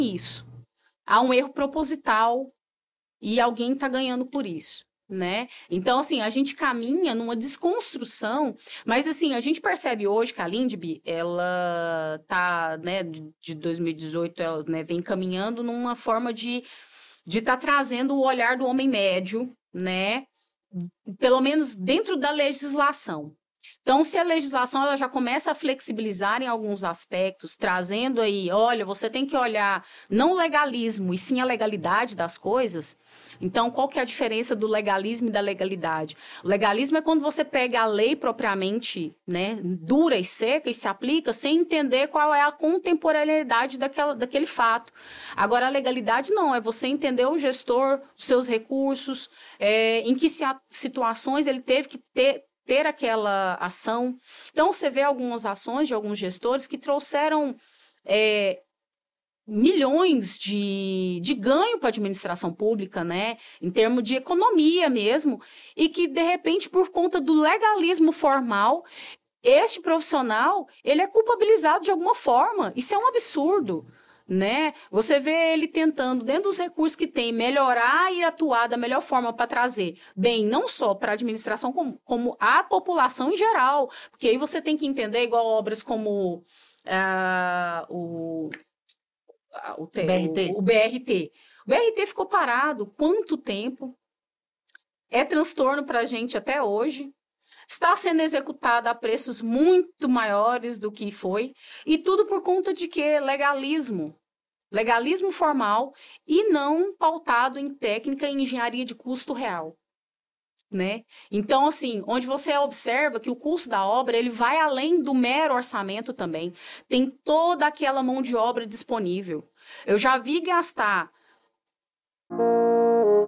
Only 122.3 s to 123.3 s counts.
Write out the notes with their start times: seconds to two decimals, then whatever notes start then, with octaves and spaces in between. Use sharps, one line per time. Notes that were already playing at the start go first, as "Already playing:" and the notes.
Already playing: A#1 A#2 F3
122.39 A#3
123.04 G#3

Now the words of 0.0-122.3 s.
isso. Há um erro proposital e alguém está ganhando por isso. Né? Então, assim, a gente caminha numa desconstrução, mas, assim, a gente percebe hoje que a Lindby, ela tá, né, de 2018, ela né, vem caminhando numa forma de de estar tá trazendo o olhar do homem médio, né, pelo menos dentro da legislação. Então, se a legislação ela já começa a flexibilizar em alguns aspectos, trazendo aí, olha, você tem que olhar não o legalismo, e sim a legalidade das coisas. Então, qual que é a diferença do legalismo e da legalidade? O legalismo é quando você pega a lei propriamente, né, dura e seca e se aplica sem entender qual é a contemporaneidade daquela, daquele fato. Agora, a legalidade não, é você entender o gestor, os seus recursos, é, em que situações ele teve que ter, ter aquela ação. Então, você vê algumas ações de alguns gestores que trouxeram é, milhões de, de ganho para a administração pública, né? Em termos de economia mesmo, e que, de repente, por conta do legalismo formal, este profissional, ele é culpabilizado de alguma forma. Isso é um absurdo né? Você vê ele tentando, dentro dos recursos que tem, melhorar e atuar da melhor forma para trazer bem, não só para a administração, como, como a população em geral. Porque aí você tem que entender, igual obras como uh, o, uh, o, BRT. O, o BRT. O BRT ficou parado quanto tempo? É transtorno para a gente até hoje está sendo executada a preços muito maiores do que foi, e tudo por conta de que legalismo. Legalismo formal e não pautado em técnica e engenharia de custo real. Né? Então, assim, onde você observa que o custo da obra ele vai além do mero orçamento também. Tem toda aquela mão de obra disponível. Eu já vi gastar,